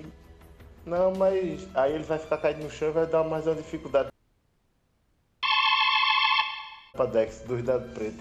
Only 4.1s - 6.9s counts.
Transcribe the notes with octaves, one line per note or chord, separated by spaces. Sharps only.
A5 C6 C#6